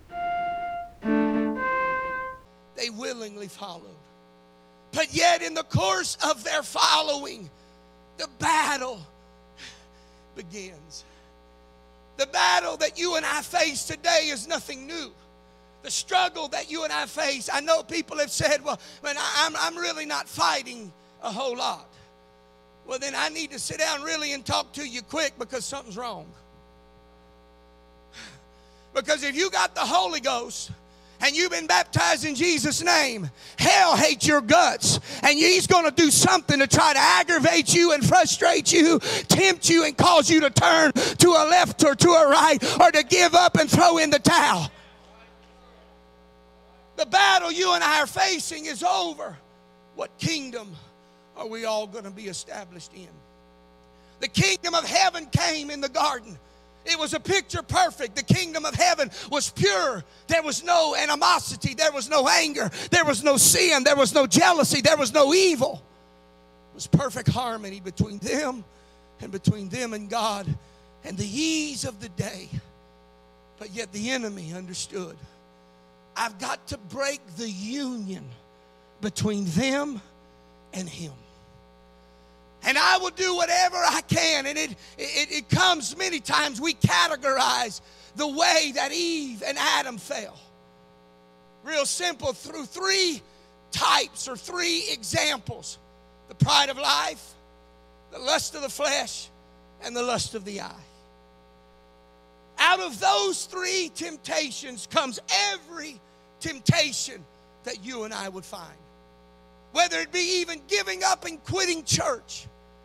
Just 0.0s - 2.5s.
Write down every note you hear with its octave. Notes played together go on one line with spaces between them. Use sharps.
F5
A3 D4
C5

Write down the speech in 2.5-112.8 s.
they willingly followed. But yet, in the course of their following, the battle begins. The battle that you and I face today is nothing new. The struggle that you and I face, I know people have said, well, man, I'm, I'm really not fighting a whole lot. Well, then I need to sit down really and talk to you quick because something's wrong. Because if you got the Holy Ghost, and you've been baptized in Jesus' name, hell hates your guts. And he's going to do something to try to aggravate you and frustrate you, tempt you, and cause you to turn to a left or to a right or to give up and throw in the towel. The battle you and I are facing is over. What kingdom are we all going to be established in? The kingdom of heaven came in the garden. It was a picture perfect. The kingdom of heaven was pure. There was no animosity. There was no anger. There was no sin. There was no jealousy. There was no evil. It was perfect harmony between them and between them and God and the ease of the day. But yet the enemy understood I've got to break the union between them and him and I will do whatever I can. And it, it, it comes many times we categorize the way that Eve and Adam fell. Real simple through three types or three examples the pride of life, the lust of the flesh, and the lust of the eye. Out of those three temptations comes every temptation that you and I would find. Whether it be even giving up and quitting church,